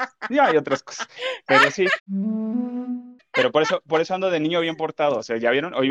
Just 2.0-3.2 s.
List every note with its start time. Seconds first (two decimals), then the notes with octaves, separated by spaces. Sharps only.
2.08 G3
2.24 A3
2.53 B3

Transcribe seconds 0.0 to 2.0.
ya hay otras cosas, pero sí,